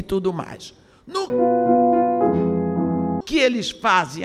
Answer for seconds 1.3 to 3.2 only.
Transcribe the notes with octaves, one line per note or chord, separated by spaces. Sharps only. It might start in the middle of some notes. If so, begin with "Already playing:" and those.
Already playing: B2 B3 B4
F4
B2 B3 F4
F4
F2 E3 G#3 G#4
F2 E3 G#3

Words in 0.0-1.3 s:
tudo mais. No